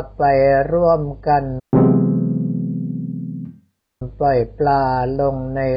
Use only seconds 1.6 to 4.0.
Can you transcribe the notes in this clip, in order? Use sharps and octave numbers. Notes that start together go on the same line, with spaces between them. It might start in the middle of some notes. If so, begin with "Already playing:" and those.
C3 E3 F#3 G#3 B3 C4